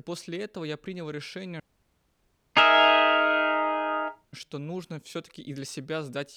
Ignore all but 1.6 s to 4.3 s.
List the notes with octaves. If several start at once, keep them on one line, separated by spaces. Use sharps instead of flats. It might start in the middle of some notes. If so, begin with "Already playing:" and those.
D#4 G#4 A#4 E5